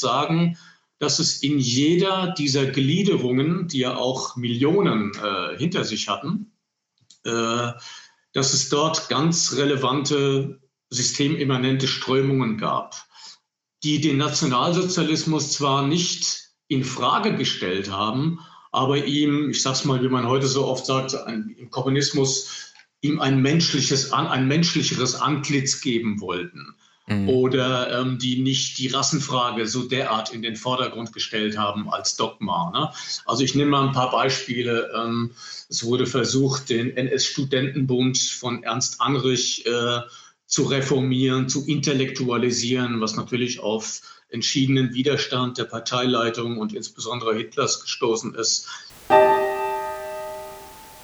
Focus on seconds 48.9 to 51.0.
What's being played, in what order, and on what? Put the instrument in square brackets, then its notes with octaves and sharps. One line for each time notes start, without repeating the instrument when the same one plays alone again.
[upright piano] G4 D#5 A5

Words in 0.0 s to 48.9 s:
sagen, dass es in jeder dieser Gliederungen, die ja auch Millionen äh, hinter sich hatten, äh, dass es dort ganz relevante systemimmanente Strömungen gab, die den Nationalsozialismus zwar nicht in Frage gestellt haben, aber ihm, ich sag's mal, wie man heute so oft sagt, ein, im Kommunismus ihm ein menschliches, ein menschlicheres Antlitz geben wollten. Mhm. Oder ähm, die nicht die Rassenfrage so derart in den Vordergrund gestellt haben als Dogma. Ne? Also ich nehme mal ein paar Beispiele. Ähm, es wurde versucht, den NS-Studentenbund von Ernst Anrich äh, zu reformieren, zu intellektualisieren, was natürlich auf entschiedenen Widerstand der Parteileitung und insbesondere Hitlers gestoßen ist.